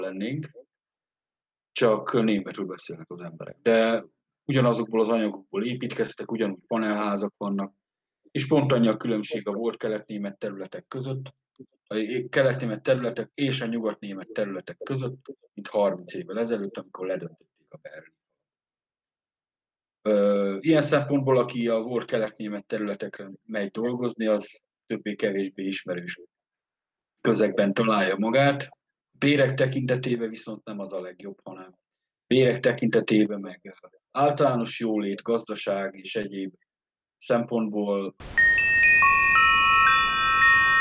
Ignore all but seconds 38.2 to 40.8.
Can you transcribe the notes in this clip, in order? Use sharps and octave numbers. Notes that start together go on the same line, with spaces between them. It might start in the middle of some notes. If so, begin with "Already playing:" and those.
A#6
E7
D#7
C#6
E6
G6
A#6